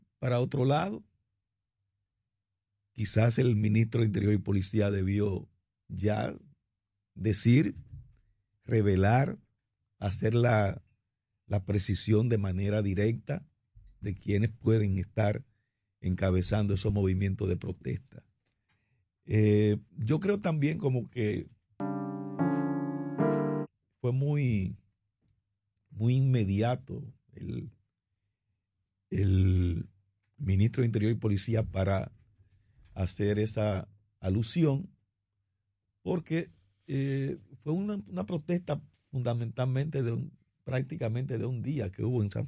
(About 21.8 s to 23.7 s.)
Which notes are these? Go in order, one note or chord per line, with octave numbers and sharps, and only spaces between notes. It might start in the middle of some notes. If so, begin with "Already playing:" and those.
Already playing: C#3 G3 D4
D3 F3 C#4
D3 G3 A#3 E4